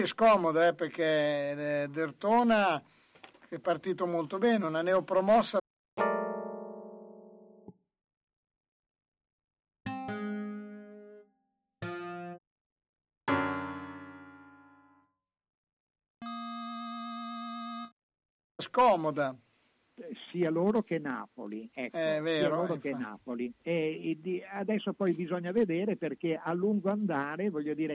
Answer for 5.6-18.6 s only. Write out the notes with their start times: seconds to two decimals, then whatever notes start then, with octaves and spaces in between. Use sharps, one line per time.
5.97 F#3 G#3 A3 A#4 D5
9.86 C4
10.08 G#3
11.82 F3
13.28 F#2 D3 F#3 D4
16.22 A#3 D#6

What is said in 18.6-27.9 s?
scomoda. Sia loro che Napoli, ecco, È vero, sia loro infatti. che Napoli. E, e di- adesso poi bisogna vedere perché a lungo andare, voglio dire,